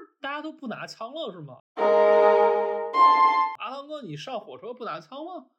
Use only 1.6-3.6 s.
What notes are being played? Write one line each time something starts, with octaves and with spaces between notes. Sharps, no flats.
G#3 A#4
A5 C6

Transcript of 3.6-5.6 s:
阿汤哥，你上火车不拿枪吗？